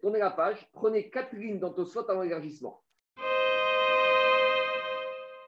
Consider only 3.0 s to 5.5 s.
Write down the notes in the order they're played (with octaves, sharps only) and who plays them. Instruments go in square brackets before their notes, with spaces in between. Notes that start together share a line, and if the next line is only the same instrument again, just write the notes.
[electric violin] C5 D#5